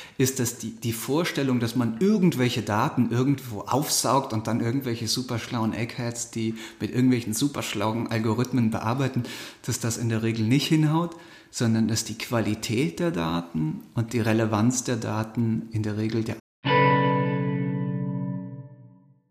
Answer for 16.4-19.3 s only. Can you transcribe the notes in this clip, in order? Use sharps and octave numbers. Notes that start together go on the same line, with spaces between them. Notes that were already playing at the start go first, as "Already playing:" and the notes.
B1 C#3 D4 G#4 A4 B4